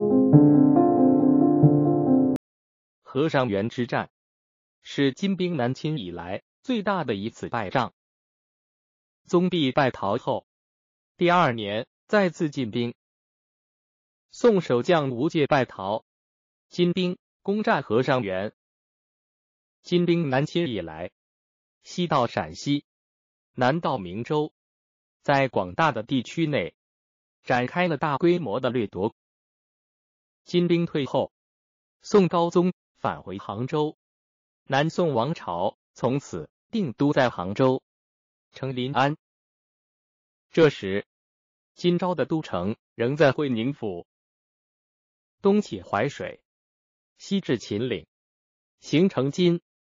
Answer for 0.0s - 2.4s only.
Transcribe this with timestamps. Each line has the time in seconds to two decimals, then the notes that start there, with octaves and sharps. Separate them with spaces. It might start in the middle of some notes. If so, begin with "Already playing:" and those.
Already playing: G#3 F4
0.10 C4
0.33 D3
0.54 C4
0.76 F4
0.97 C4
1.19 C4
1.41 F4
1.62 D3
1.85 F4
2.06 C4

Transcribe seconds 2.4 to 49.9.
和尚原之战是金兵南侵以来最大的一次败仗。宗弼败逃后，第二年再次进兵。宋守将吴介败逃，金兵攻占和尚原。金兵南侵以来，西到陕西，南到明州，在广大的地区内展开了大规模的掠夺。金兵退后，宋高宗。返回杭州，南宋王朝从此定都在杭州，称临安。这时，金朝的都城仍在会宁府，东起淮水，西至秦岭，形成金